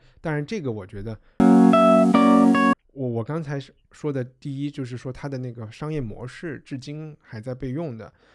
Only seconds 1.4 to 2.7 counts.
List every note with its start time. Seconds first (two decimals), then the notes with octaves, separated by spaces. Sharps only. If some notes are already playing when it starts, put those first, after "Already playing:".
Already playing: F#3 A#3 C#4
1.73 E5
2.14 F#3 A#3 C#4 D5
2.55 C#5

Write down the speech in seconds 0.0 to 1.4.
当然，这个我觉得